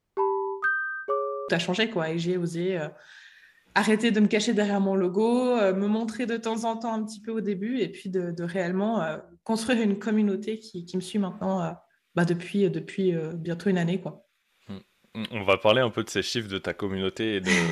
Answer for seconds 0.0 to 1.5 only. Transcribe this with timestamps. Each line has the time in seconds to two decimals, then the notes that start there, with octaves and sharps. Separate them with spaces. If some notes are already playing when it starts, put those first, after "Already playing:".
0.17 G4 A5 B5
0.62 D#6 G6
1.08 G#4 C#5 D6